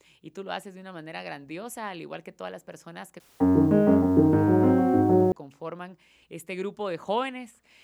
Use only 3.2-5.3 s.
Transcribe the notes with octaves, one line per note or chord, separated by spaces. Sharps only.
F#2
D#3
G#3
F#2
F#2
D#3
G#2
F#3
C4
F#4
G#2
F#3